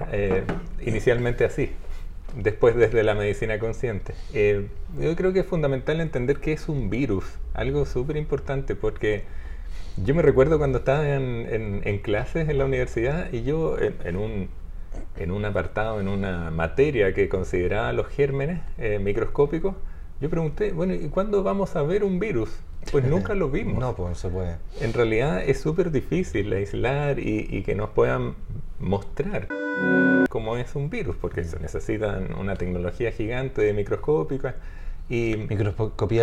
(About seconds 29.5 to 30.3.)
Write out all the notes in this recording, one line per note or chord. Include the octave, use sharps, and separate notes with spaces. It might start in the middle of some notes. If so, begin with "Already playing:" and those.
Already playing: D4 B4
F#2 D3 F#3 C4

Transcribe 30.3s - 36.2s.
cómo es un virus, porque se necesitan una tecnología gigante de microscópica y... Microscopía